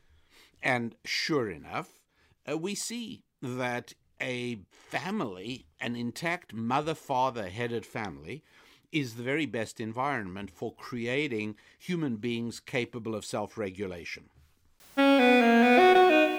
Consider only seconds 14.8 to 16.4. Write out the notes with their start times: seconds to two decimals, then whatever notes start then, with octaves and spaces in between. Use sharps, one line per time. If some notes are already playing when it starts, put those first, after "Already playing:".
14.98 C#4
15.19 B3
15.41 A#3
15.63 B3
15.78 F#4
15.95 F#4
16.10 D#4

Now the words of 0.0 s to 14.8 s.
And sure enough, uh, we see that a family, an intact mother father headed family, is the very best environment for creating human beings capable of self regulation.